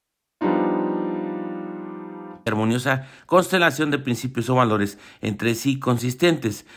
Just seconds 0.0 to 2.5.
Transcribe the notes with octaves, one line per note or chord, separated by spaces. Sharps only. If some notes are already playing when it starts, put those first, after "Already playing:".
F3 G3 B3 D4 D#4 F4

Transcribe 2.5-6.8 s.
armoniosa constelación de principios o valores entre sí consistentes.